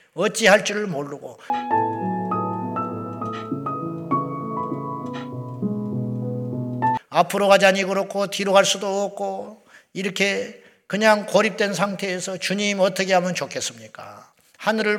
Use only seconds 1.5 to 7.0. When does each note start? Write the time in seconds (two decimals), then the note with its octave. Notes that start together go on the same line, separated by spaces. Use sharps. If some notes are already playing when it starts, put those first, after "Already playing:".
Already playing: B3 G#5
1.71 A2 A5
2.01 F#3
2.31 A2 D#6
2.61 B3
2.76 E6
2.91 A2
3.21 A3 D#6
3.51 C#3
3.66 D#6
3.81 E3
4.11 C#3 C#6
4.42 A3
4.57 B5
4.72 C#3
5.01 B3
5.32 B2
5.62 G#3
5.92 B2
6.22 B3
6.52 B2
6.82 A5